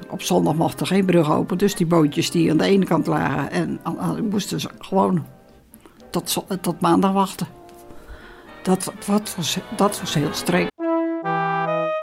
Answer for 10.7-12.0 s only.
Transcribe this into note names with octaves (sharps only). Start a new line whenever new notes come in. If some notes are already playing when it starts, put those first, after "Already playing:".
E4
E3 G4
D#5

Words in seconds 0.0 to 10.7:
Op zondag mocht er geen brug open, dus die bootjes die aan de ene kant lagen, en uh, moesten ze gewoon tot, tot maandag wachten. Dat, wat was, dat was heel streng.